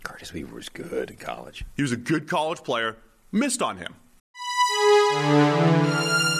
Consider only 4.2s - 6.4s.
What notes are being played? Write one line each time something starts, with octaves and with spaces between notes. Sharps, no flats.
B5
G#4
D3
E3
F6